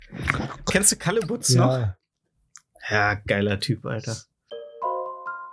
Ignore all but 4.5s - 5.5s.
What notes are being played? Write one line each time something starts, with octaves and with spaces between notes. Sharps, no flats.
A#4 D5 G7
F#4 C5 D#5 F5 B5 C6
C6
C6 F6